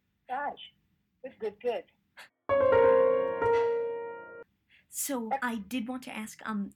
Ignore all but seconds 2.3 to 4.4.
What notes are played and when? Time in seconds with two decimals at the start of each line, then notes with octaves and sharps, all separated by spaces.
2.49 C#5
2.61 C5
2.72 A#4
2.84 C5
3.42 A#4